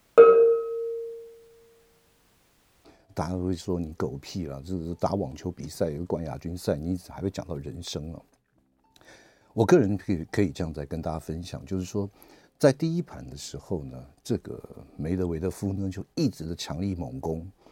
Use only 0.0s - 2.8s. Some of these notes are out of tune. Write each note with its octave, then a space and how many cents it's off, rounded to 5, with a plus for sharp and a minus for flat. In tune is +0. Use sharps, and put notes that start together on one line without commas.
A#4 -20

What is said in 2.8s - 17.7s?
大家会说你狗屁了，这是打网球比赛有个冠亚军赛，你还会讲到人生啊？我个人可以可以这样再跟大家分享，就是说。在第一盘的时候呢，这个梅德韦德夫呢就一直的强力猛攻，